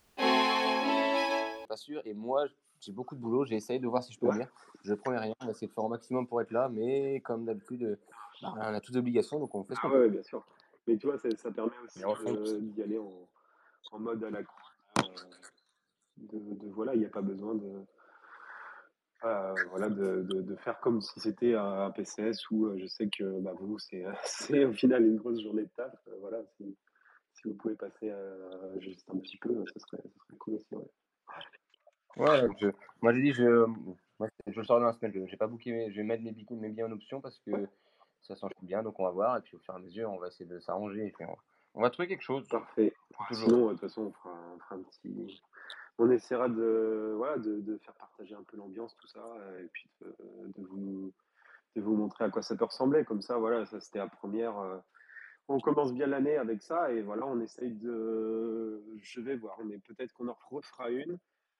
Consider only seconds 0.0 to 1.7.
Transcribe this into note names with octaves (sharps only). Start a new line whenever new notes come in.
A3 C4 F#4 A4 G#5
C#4 E4 A4
G#5